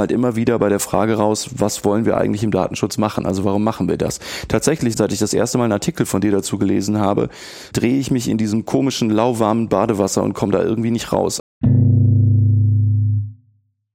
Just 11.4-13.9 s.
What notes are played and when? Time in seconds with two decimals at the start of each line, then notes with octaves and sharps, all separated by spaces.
11.63 G#2 C3 G#3 B3